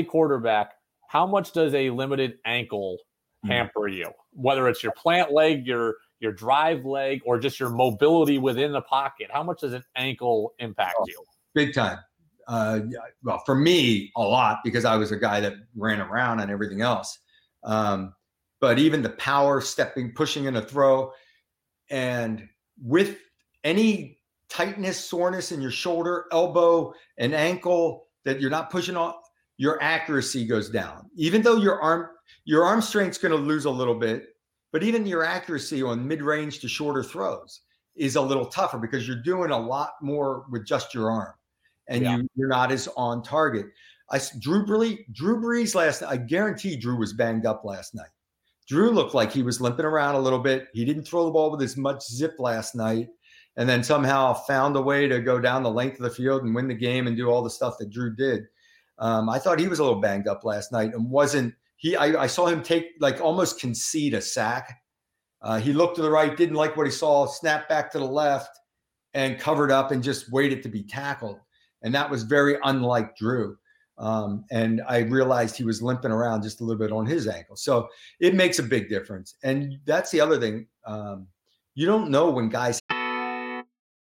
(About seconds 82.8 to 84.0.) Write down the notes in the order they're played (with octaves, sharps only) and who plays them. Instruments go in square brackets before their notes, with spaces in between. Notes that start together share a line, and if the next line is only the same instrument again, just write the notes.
[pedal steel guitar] B3 F#4 A4